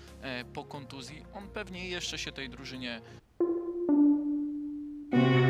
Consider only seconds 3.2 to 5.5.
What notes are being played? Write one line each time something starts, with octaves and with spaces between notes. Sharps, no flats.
F4
D4
C3 B3 F#4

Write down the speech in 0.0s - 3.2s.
e, po kontuzji. On pewnie jeszcze się tej drużynie